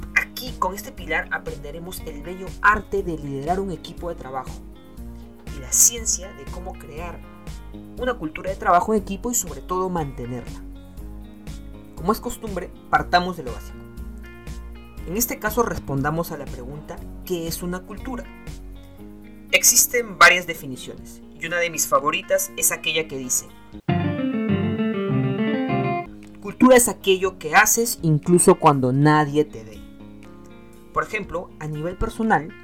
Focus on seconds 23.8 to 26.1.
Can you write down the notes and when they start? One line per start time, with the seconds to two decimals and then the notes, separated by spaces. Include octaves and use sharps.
23.89 G2 D3 F3 F4
24.00 F4
24.04 D4
24.18 C4
24.33 A3
24.48 G2 D3 F3 G3
24.63 A3
24.79 A3
24.94 G3
25.08 D2 C3 G3
25.24 G3
25.38 A3
25.47 D4
25.54 C4
25.68 D2 C3 G3 F4
25.84 F4